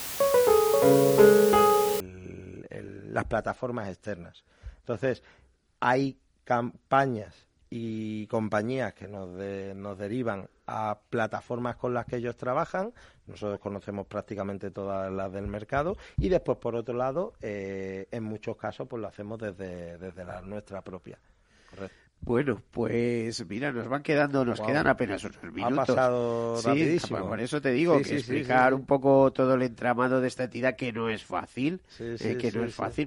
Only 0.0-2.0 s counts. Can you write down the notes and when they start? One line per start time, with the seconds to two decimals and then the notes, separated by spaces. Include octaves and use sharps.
0.20 C#5
0.34 B4
0.47 G#4 A4
0.74 C#5
0.82 C#3 B4
1.18 G#3 A4
1.53 G#4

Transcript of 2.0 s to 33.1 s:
las plataformas externas. Entonces, hay campañas y compañías que nos, nos derivan a plataformas con las que ellos trabajan. Nosotros conocemos prácticamente todas las del mercado y después, por otro lado, eh, en muchos casos, pues lo hacemos desde, desde la nuestra propia. Correcto. Bueno, pues mira, nos van quedando, nos quedan apenas unos minutos. Ha pasado sí, rapidísimo. Por eso te digo que explicar un poco todo el entramado de esta entidad que no es fácil, eh, que no es fácil.